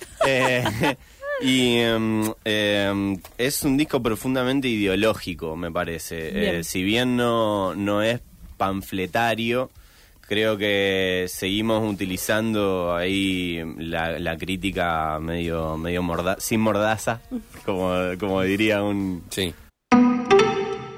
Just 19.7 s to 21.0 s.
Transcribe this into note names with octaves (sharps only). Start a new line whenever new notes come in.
B3
G4
A4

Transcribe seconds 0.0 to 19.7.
Eh, y em, em, es un disco profundamente ideológico, me parece. Bien. Eh, si bien no, no es panfletario, creo que seguimos utilizando ahí la, la crítica medio, medio morda sin mordaza, como, como diría un, Sí.